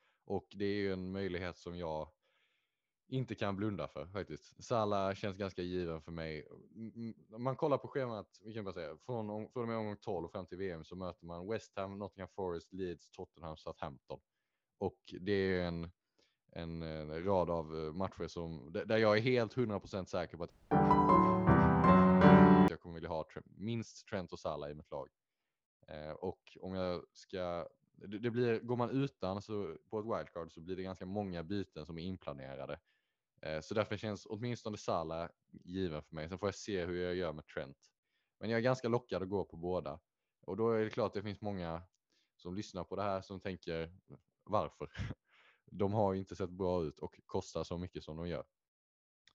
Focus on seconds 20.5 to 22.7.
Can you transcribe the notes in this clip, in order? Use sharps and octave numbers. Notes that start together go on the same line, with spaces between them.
E2 D3 G3 G5
B5
A2 F#3 C6
E2 C3 G3
F#2 F#3 C6
F#2 D3 G3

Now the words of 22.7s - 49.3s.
jag kommer vilja ha minst Trent och Salah i mitt lag. Eh, och om jag ska, det, blir, går man utan så på ett wildcard så blir det ganska många byten som är inplanerade. Så därför känns åtminstone Salah given för mig. Sen får jag se hur jag gör med Trent. Men jag är ganska lockad att gå på båda. Och då är det klart att det finns många som lyssnar på det här som tänker varför? De har ju inte sett bra ut och kostar så mycket som de gör.